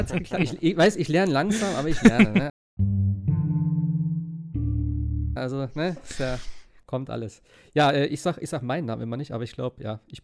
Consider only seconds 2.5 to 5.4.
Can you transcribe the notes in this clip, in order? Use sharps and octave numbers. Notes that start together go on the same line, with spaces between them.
G2
D3 E3
D1 D4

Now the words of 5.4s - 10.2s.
Also, ne? Ist ja, kommt alles. Ja, äh, ich sag, ich sag meinen Namen immer nicht, aber ich glaube, ja, ich